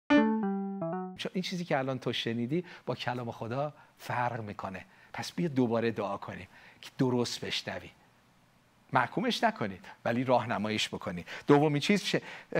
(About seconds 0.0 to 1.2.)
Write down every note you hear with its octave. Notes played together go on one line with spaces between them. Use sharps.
D4
A3
G3
E3
F#3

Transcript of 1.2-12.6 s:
چون این چیزی که الان تو شنیدی با کلام خدا فرق می‌کنه. پس بیا دوباره دعا کنیم که درست بشنوی. محکومش نکنید ولی راهنماییش بکنید. دومی چیز